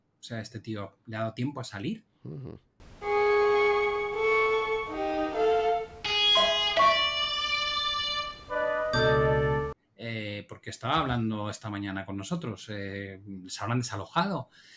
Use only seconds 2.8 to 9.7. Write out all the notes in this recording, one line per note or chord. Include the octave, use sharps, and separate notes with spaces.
G#4 C#6
A4 C#6
D#4 G4
A4 F5
G#4
E5 C6
D5 E5 C#6
D4 B4 D5 D#5
C#2 B2 D4 A4 D5 D6 G6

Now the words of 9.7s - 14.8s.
porque estaba hablando esta mañana con nosotros, se habrán desalojado.